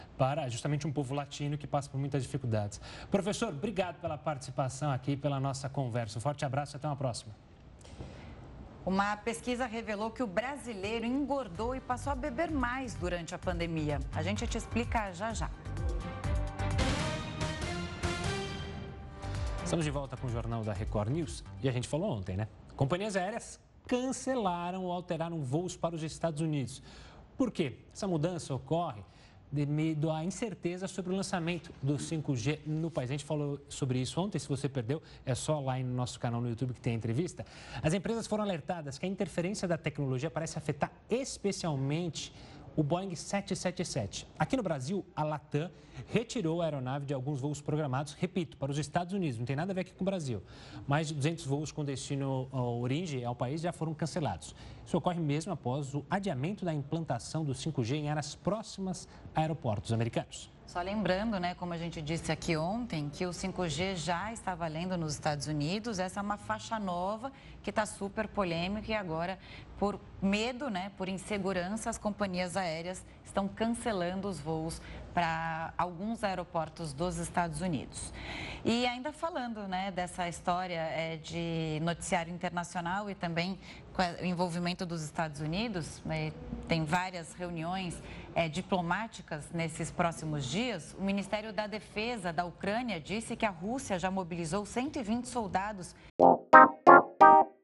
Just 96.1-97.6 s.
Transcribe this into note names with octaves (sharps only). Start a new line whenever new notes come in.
F2 C3 F3
G1 C4 D#4
F2 C3 F3 C#4 F4
G1 D#4 G4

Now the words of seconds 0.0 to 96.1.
para justamente um povo latino que passa por muitas dificuldades. Professor, obrigado pela participação aqui, pela nossa conversa. Um forte abraço e até uma próxima. Uma pesquisa revelou que o brasileiro engordou e passou a beber mais durante a pandemia. A gente te explica já já. Estamos de volta com o Jornal da Record News e a gente falou ontem, né? Companhias aéreas cancelaram ou alteraram voos para os Estados Unidos. Por quê? Essa mudança ocorre devido à incerteza sobre o lançamento do 5G no país. A gente falou sobre isso ontem, se você perdeu, é só lá no nosso canal no YouTube que tem a entrevista. As empresas foram alertadas que a interferência da tecnologia parece afetar especialmente o Boeing 777. Aqui no Brasil, a Latam retirou a aeronave de alguns voos programados, repito, para os Estados Unidos, não tem nada a ver aqui com o Brasil. Mais de 200 voos com destino origem ao país já foram cancelados. Isso ocorre mesmo após o adiamento da implantação do 5G em áreas próximas a aeroportos americanos. Só lembrando, né, como a gente disse aqui ontem, que o 5G já está valendo nos Estados Unidos. Essa é uma faixa nova que está super polêmica e agora, por medo, né, por insegurança, as companhias aéreas estão cancelando os voos para alguns aeroportos dos Estados Unidos. E ainda falando, né, dessa história é, de noticiário internacional e também o envolvimento dos Estados Unidos, né, tem várias reuniões é, diplomáticas nesses próximos dias. O Ministério da Defesa da Ucrânia disse que a Rússia já mobilizou 120 soldados